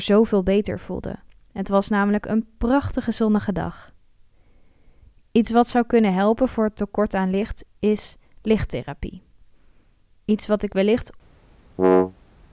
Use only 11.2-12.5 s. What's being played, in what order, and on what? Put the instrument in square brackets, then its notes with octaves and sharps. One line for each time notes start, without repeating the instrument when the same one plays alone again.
[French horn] F#2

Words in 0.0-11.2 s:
zoveel beter voelde. Het was namelijk een prachtige zonnige dag. Iets wat zou kunnen helpen voor het tekort aan licht is lichttherapie. Iets wat ik wellicht